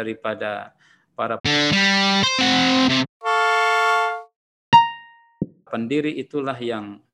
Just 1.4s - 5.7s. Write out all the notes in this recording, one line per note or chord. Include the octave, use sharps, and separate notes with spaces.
D3
G3
C5
C4 F#5
C3
A4 F5 C#6
A#5